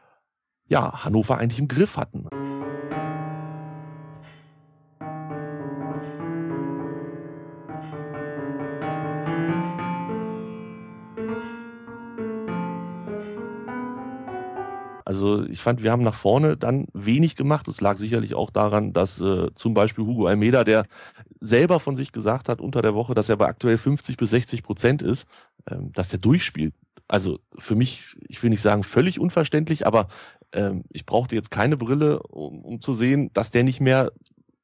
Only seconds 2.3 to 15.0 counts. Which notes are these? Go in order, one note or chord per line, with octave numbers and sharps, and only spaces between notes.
C#3
D3
D#3
D#3
D3
C#3
D#3
D3
E3
C#3
D3
D#3
D3
D3
C#3
D3
D#3
D3
E3
F3
F3
A3
A3
A#3
A#3
A3
F3
G#3
A#3
B3
C4
F#4
G4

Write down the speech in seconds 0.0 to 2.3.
ja, Hannover eigentlich im Griff hatten.